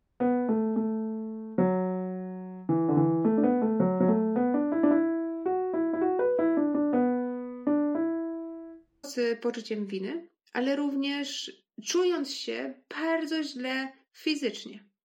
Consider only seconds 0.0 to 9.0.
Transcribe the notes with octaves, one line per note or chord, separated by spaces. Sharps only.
B3
A3
A3
F#3
E3
D3
E3
A3
D4
B3
A3
F#3
F#3
A3
B3
D4
E4
D4
E4
F#4
E4
E4
F#4
B4
E4
D4
D4
B3
D4
E4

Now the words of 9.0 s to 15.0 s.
z poczuciem winy, ale również czując się bardzo źle fizycznie.